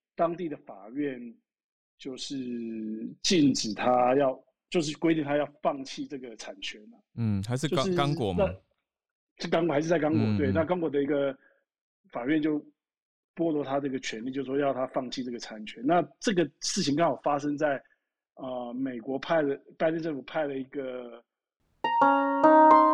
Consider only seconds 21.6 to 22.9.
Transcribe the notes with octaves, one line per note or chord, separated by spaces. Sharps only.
A#5
C#4
D#4
C6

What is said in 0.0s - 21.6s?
当地的法院就是禁止他要，就是规定他要放弃这个产权了。嗯，还是刚刚果吗？是刚果还是在刚果？嗯、对，那刚果的一个法院就剥夺他这个权利，就说要他放弃这个产权。那这个事情刚好发生在。啊、呃，美国派了拜登政府派了一个